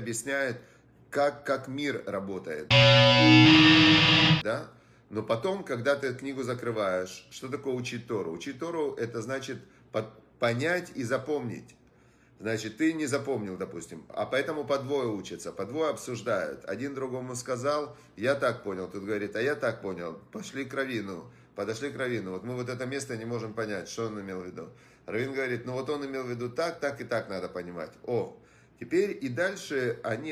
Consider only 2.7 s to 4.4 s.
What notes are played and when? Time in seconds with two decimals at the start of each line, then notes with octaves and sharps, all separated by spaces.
2.71 B2 C#5
3.19 D#4
3.46 D#3 E3